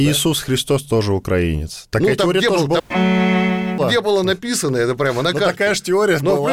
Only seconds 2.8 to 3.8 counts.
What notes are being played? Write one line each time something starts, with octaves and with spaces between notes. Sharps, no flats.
F#3 A3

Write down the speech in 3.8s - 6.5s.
там не было написано, это прямо на карте. такая же теория Но, была.